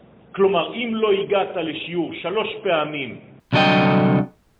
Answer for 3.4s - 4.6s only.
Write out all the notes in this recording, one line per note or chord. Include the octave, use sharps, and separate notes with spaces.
C2 D3 F#3 A4 D#5 G5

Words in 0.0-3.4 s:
כלומר, אם לא הגעת לשיעור שלוש פעמים,